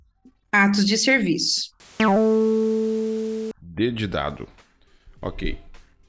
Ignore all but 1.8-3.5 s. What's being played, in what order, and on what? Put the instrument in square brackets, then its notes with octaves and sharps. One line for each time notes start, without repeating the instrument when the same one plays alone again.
[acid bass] A3
G3
A3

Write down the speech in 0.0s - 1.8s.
atos de serviço.